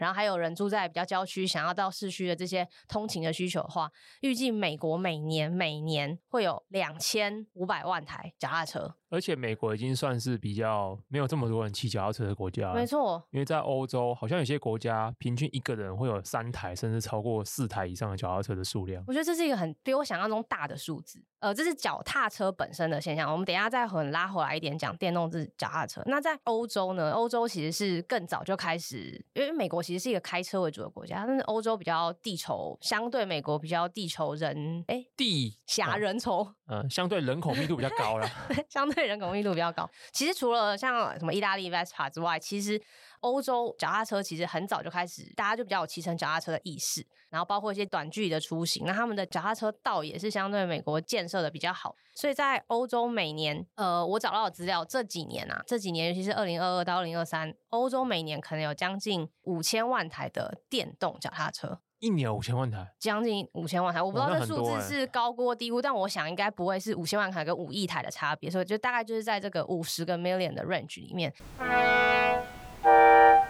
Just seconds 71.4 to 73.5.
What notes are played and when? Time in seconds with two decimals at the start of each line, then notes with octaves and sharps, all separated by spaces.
71.61 E3 A3 B3
72.85 E4 A#4 D5 G5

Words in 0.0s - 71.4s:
然后还有人住在比较郊区，想要到市区的这些通勤的需求的话，预计美国每年每年会有两千五百万台脚踏车。而且美国已经算是比较没有这么多人骑脚踏车的国家，没错。因为在欧洲，好像有些国家平均一个人会有三台，甚至超过四台以上的脚踏车的数量。我觉得这是一个很比我想象中大的数字。呃，这是脚踏车本身的现象。我们等一下再很拉回来一点讲电动自脚踏车。那在欧洲呢？欧洲其实是更早就开始，因为美国其实是一个开车为主的国家，但是欧洲比较地稠，相对美国比较地稠人，哎，地狭人稠，嗯、呃，相对人口密度比较高了，相对人口密度比较高。其实除了像什么意大利 Vespa 之外，其实。欧洲脚踏车其实很早就开始，大家就比较有骑乘脚踏车的意识，然后包括一些短距离的出行，那他们的脚踏车道也是相对美国建设的比较好，所以在欧洲每年，呃，我找到的资料，这几年啊，这几年尤其是二零二二到二零二三，欧洲每年可能有将近五千万台的电动脚踏车。一年五千万台，将近五千万台，我不知道这数字是高估低估，但我想应该不会是五千万台跟五亿台的差别，所以就大概就是在这个五十个 million 的 range 里面。